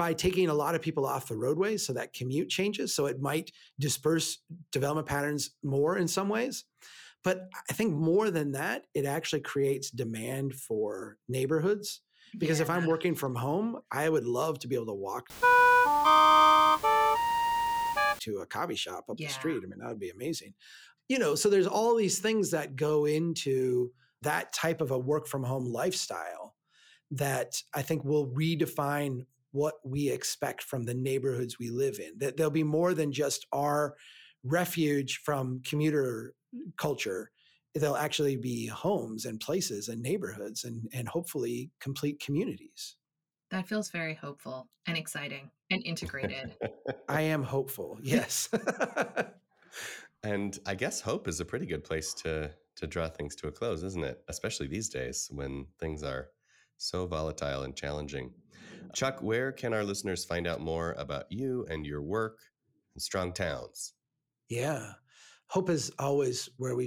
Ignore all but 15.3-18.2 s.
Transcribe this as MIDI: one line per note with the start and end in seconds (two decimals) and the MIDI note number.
15.43 15.85 71
15.85 16.03 62
16.05 16.74 63
16.05 16.74 84
16.05 16.74 86
16.83 17.14 69
16.83 17.14 74
17.15 17.92 82
17.96 18.12 74
17.96 18.12 80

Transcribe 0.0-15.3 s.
by taking a lot of people off the roadway so that commute changes. So it might disperse development patterns more in some ways. But I think more than that, it actually creates demand for neighborhoods. Because yeah. if I'm working from home, I would love to be able to walk